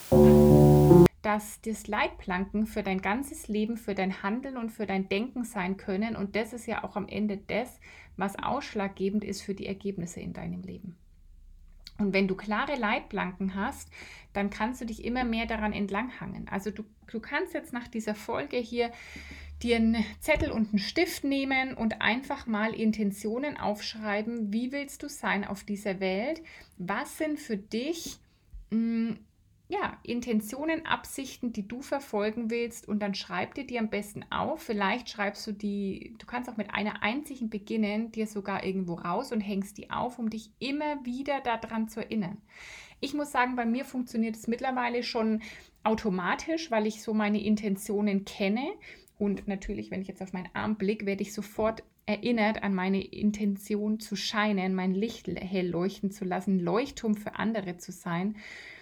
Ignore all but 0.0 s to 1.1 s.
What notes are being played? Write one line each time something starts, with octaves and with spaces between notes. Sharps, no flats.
D2
D3
F3